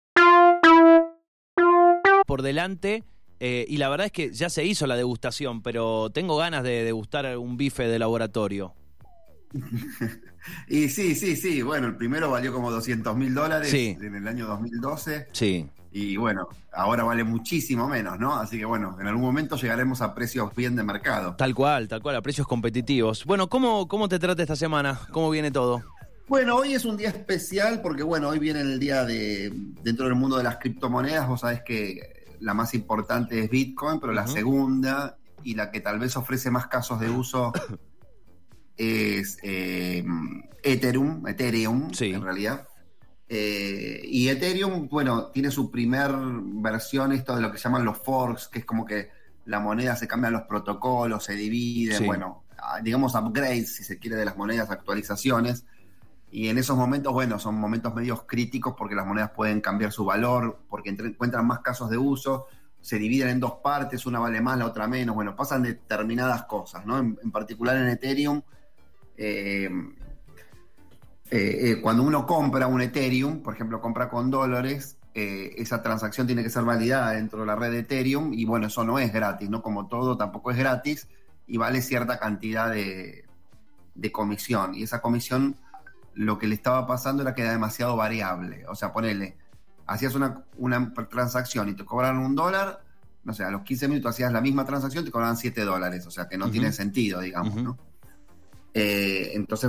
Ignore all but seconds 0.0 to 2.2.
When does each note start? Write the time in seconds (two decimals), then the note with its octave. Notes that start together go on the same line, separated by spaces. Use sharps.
0.16 F4
0.63 E4
1.57 F4
2.05 G4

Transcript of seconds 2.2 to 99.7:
por delante. eh, y la verdad es que ya se hizo la degustación, pero tengo ganas de degustar un bife de laboratorio. Y sí, sí, sí, bueno, el primero valió como 200 mil dólares Sí. en el año 2012 Sí. y bueno, ahora vale muchísimo menos, ¿no? Así que bueno, en algún momento llegaremos a precios bien de mercado. Tal cual, tal cual, a precios competitivos. Bueno, ¿cómo, cómo te trata esta semana? ¿Cómo viene todo? Bueno, hoy es un día especial porque bueno, hoy viene el día de dentro del mundo de las criptomonedas, vos sabés que la más importante es Bitcoin, pero la segunda y la que tal vez ofrece más casos de uso es eh, Ethereum, Ethereum Sí. en realidad. Eh, y Ethereum, bueno, tiene su primer versión, esto de lo que llaman los forks, que es como que la moneda se cambian los protocolos, se divide, Sí. bueno, ah, digamos upgrades, si se quiere, de las monedas, actualizaciones. Y en esos momentos, bueno, son momentos medios críticos porque las monedas pueden cambiar su valor, porque encuentran más casos de uso, se dividen en dos partes, una vale más, la otra menos, bueno, pasan determinadas cosas, ¿no? En, particular en Ethereum, eh, eh, eh, cuando uno compra un Ethereum, por ejemplo, compra con dólares, esa transacción tiene que ser validada dentro de la red de Ethereum y bueno, eso no es gratis, ¿no? Como todo tampoco es gratis y vale cierta cantidad de, de comisión. Y esa comisión lo que le estaba pasando era que era demasiado variable. O sea, ponele, hacías una, una transacción y te cobraron un dólar, no sé, a los 15 minutos hacías la misma transacción y te cobraban 7 dólares. O sea, que no tiene sentido, digamos. ¿no? Eh, entonces,